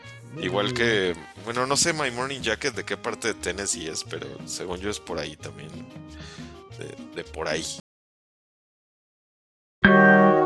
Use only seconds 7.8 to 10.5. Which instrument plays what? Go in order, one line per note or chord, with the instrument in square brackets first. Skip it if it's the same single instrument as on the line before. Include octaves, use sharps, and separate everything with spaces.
[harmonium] D#3 F#4 [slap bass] G3 [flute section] G4 C#5 D#5 [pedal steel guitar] G6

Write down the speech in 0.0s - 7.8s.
Igual que, bueno, no sé My Morning Jacket de qué parte de Tennessee es, pero según yo es por ahí también. De, de por ahí.